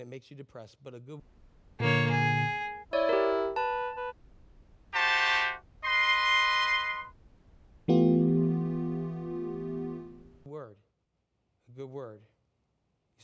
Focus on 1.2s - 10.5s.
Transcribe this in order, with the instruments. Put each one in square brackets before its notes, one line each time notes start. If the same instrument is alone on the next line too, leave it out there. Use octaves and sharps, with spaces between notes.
[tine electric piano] A#2 D3 [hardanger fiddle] A#3 C#5
[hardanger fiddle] G#4
[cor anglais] E4 [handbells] C#5 D5
[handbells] G4 A#4
[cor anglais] B4 [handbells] A5
[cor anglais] B4
[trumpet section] A3 F#4 G4 C5 A5
B4 D#5 C6
[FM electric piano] E3 A3 B3 F4 G4